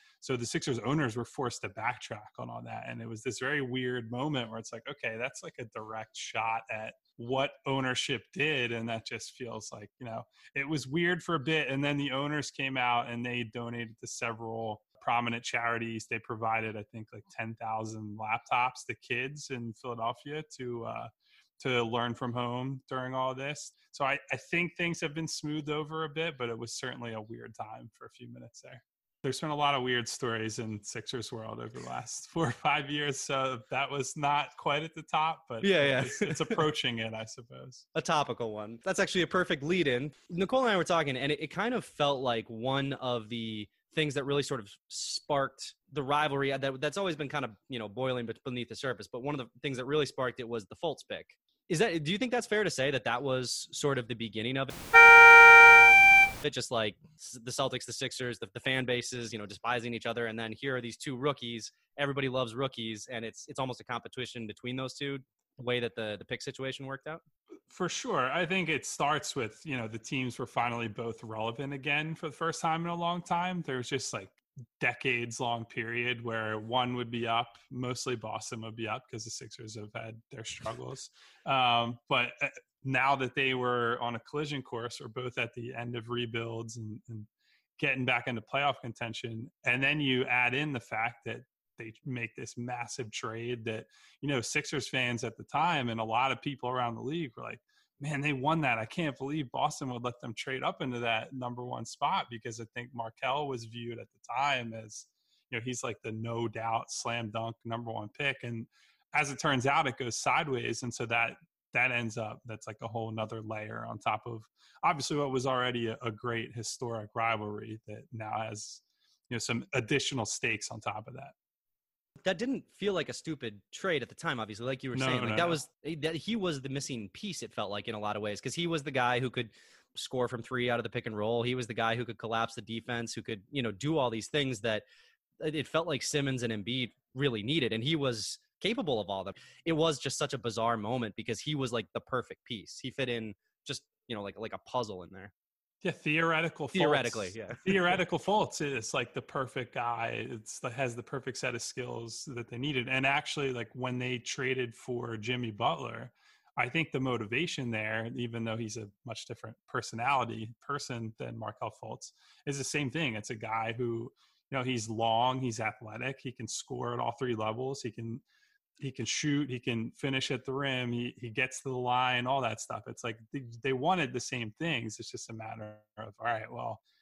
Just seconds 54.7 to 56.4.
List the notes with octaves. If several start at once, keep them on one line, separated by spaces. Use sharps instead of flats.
A#4 G5